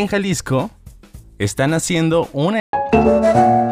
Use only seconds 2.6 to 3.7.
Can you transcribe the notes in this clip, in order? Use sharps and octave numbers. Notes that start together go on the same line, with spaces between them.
C#5 G#5
D2 A3 F5 E7
A3 D5
E5
A#2 F#5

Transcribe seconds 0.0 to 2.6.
en Jalisco están haciendo una